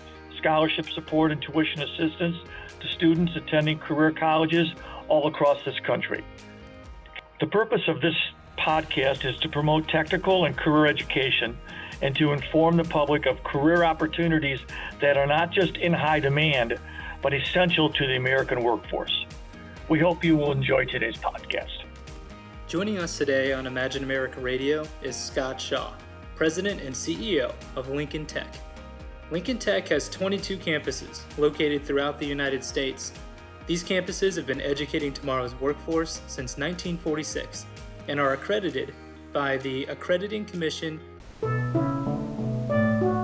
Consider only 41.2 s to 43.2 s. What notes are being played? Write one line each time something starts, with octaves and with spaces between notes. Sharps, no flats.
B2 A4
C#3 E4
D3 A3
B2 A3
A2 D5
F#4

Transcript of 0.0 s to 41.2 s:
scholarship support and tuition assistance to students attending career colleges all across this country. The purpose of this podcast is to promote technical and career education and to inform the public of career opportunities that are not just in high demand, but essential to the American workforce. We hope you will enjoy today's podcast. Joining us today on Imagine America Radio is Scott Shaw, President and CEO of Lincoln Tech. Lincoln Tech has 22 campuses located throughout the United States. These campuses have been educating tomorrow's workforce since 1946 and are accredited by the Accrediting Commission